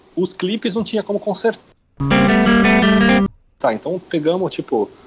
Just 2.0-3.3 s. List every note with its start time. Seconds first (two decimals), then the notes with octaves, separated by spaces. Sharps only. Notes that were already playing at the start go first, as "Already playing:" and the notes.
Already playing: C#3
2.11 G3 A#3 C4
2.28 A3 B3
2.46 G3 A#3
2.64 A3 B3
2.82 G3 A3
3.01 A#3
3.09 C4